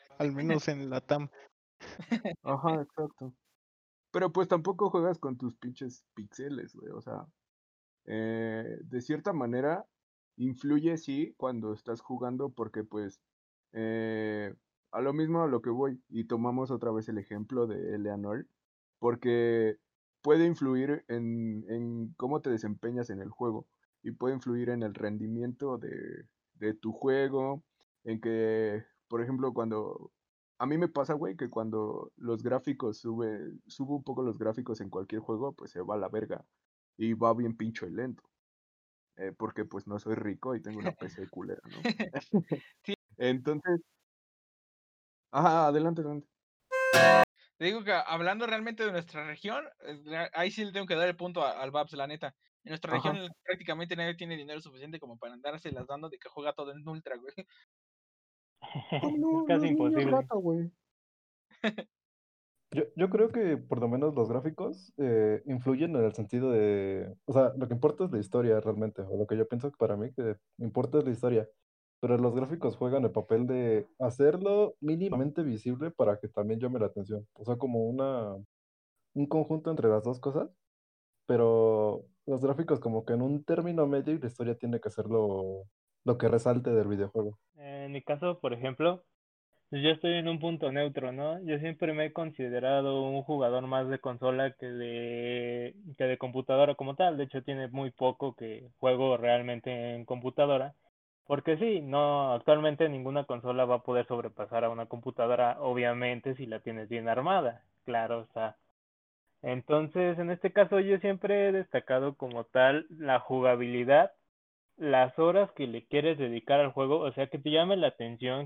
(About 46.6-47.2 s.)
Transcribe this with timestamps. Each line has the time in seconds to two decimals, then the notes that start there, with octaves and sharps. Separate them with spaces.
46.72 C5
46.93 E3 G#3 C#4 F#4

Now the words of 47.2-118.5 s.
Te digo que hablando realmente de nuestra región, ahí sí le tengo que dar el punto al Babs, la neta. En nuestra Ajá. región prácticamente nadie tiene dinero suficiente como para andarse las dando de que juega todo en ultra, güey. No, es casi no, imposible. rata, güey. Yo, yo creo que por lo menos los gráficos eh, influyen en el sentido de, o sea, lo que importa es la historia realmente, o lo que yo pienso que para mí que importa es la historia, pero los gráficos juegan el papel de hacerlo mínimamente visible para que también llame la atención, o sea, como una, un conjunto entre las dos cosas, pero los gráficos como que en un término medio y la historia tiene que ser lo, lo que resalte del videojuego. En mi caso, por ejemplo, yo estoy en un punto neutro, ¿no? Yo siempre me he considerado un jugador más de consola que de, que de computadora como tal. De hecho, tiene muy poco que juego realmente en computadora. Porque sí, no, actualmente ninguna consola va a poder sobrepasar a una computadora, obviamente, si la tienes bien armada. Claro, está. Entonces, en este caso, yo siempre he destacado como tal la jugabilidad las horas que le quieres dedicar al juego, o sea, que te llame la atención